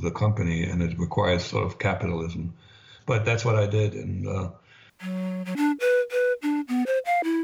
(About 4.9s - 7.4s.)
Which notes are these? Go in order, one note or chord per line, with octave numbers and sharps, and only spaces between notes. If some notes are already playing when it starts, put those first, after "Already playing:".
F#3
F#3
D4
B4
B4
D4
B3
C5
F5
E4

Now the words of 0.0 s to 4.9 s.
the company and it requires sort of capitalism. But that's what I did, and uh,